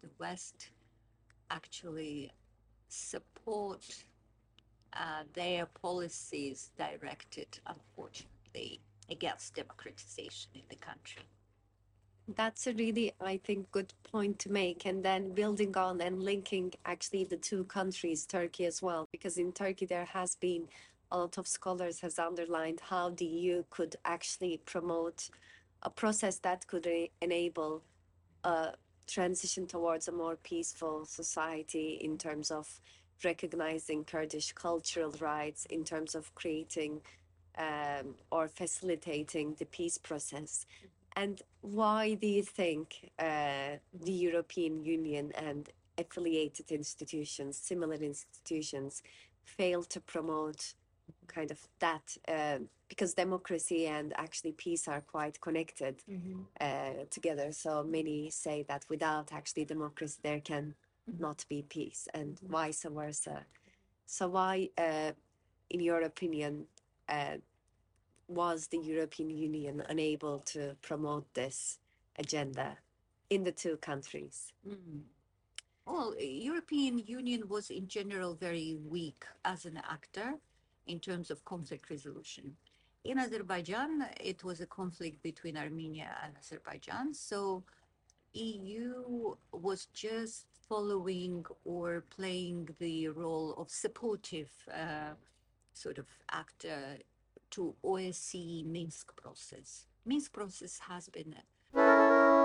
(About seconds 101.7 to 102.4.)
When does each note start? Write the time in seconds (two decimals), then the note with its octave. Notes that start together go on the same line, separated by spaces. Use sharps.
101.76 C#4 E4 A4 B4
101.86 A#4
101.97 A4
102.09 A#4